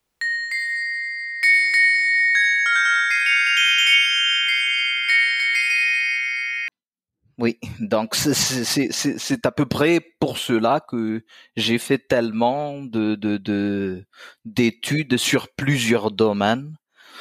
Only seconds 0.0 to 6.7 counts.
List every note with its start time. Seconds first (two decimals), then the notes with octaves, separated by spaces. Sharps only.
0.21 A#6
0.51 C7
1.43 A#6 C#7
1.74 A#6 C#7
2.35 G#6
2.66 F6
2.76 G6
2.85 F6
2.95 F6
3.11 C7 D#7
3.26 C#7 F7
3.47 F7
3.57 D#7 G7
3.78 G7
3.87 C#7 F7
4.48 C7
5.09 A#6 C#7
5.40 A#6 C#7
5.55 C7 D#7
5.70 C7 D#7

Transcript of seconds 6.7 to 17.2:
Oui, donc c'est à peu près pour cela que j'ai fait tellement de- d'études sur plusieurs domaines,